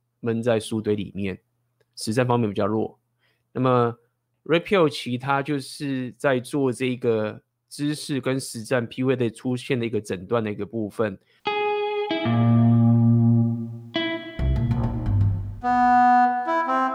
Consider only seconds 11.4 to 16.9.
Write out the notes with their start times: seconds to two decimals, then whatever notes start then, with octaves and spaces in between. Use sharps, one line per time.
11.47 G#4
12.11 E4
12.25 A#2
13.96 E4
14.39 C2
14.56 A#2
14.71 A#1
14.83 D#4
15.06 G1
15.21 E3
15.63 B3
16.47 E4
16.67 C4